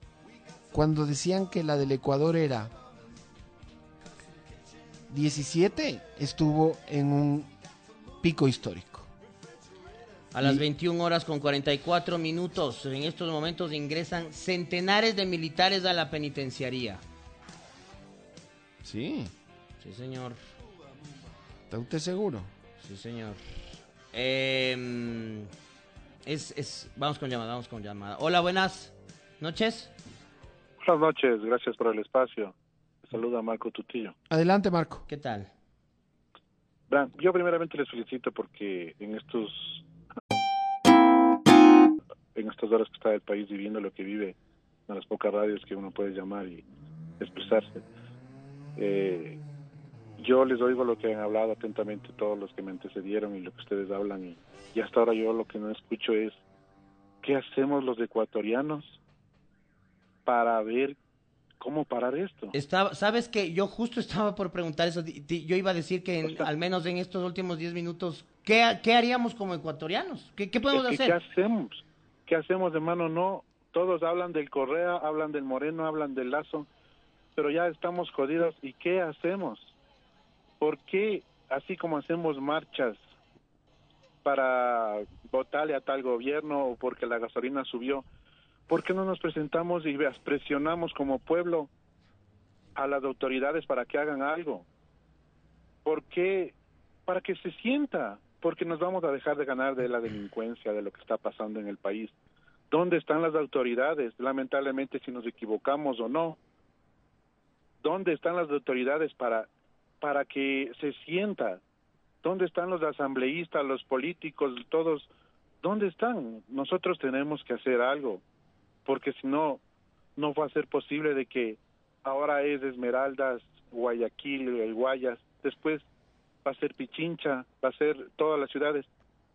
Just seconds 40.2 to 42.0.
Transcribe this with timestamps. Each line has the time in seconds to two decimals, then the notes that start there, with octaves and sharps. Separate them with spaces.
40.31 G5
40.85 A#3 C4 E4
41.46 A#3 C4 D#4 F4 F#5 G#5